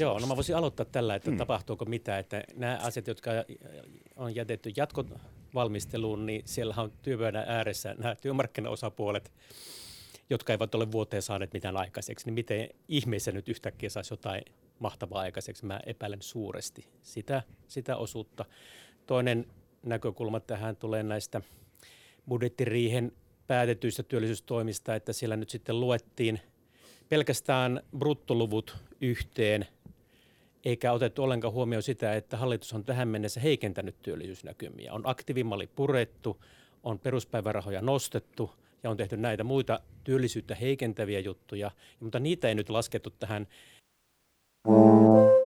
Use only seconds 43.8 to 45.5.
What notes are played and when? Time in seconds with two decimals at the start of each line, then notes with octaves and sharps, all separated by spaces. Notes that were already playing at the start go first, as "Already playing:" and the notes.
44.67 A2 G#3
45.13 C5